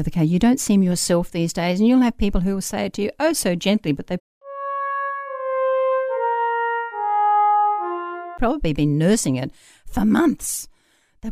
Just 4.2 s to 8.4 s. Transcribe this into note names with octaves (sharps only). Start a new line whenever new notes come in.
C#5
C5
A#4
G#4
F4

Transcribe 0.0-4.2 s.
the case. You don't seem yourself these days, and you'll have people who will say it to you oh so gently, but they've